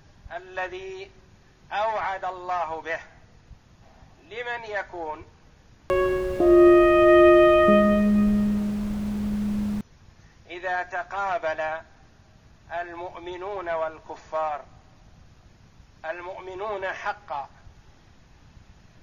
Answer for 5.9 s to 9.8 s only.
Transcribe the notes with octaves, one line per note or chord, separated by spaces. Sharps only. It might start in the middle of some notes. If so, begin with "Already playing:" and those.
Already playing: F#4 C#5
F4 D#5
G#3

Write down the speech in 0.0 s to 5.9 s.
الذي أوعد الله به لمن يكون